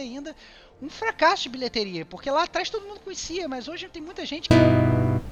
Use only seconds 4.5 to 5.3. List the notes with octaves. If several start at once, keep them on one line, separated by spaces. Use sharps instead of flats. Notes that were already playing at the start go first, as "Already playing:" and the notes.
G2 B2 B3 D#4 E4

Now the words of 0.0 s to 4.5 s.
ainda um fracasso de bilheteria, porque lá atrás todo mundo conhecia, mas hoje tem muita gente